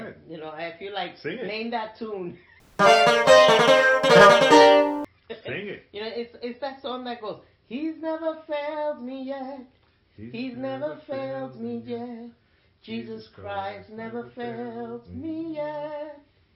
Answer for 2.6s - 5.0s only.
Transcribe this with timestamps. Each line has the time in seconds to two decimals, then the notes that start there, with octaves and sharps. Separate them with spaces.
2.79 G3
2.85 A3 D5 F5
3.06 A#3
3.26 C4 C5 D#5
3.48 A3
3.59 A#3
3.67 C4 C5 D#5
4.03 C4
4.10 A#3 A#4 D5
4.15 F3
4.19 G3
4.29 A#3
4.41 C4
4.50 D4 G4 A#4